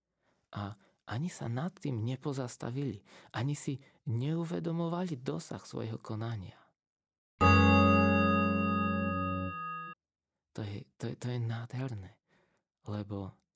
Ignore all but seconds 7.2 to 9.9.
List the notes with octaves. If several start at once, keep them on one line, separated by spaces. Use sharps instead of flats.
F#2 E3 G#3 C#4 G#4 D#6 G#6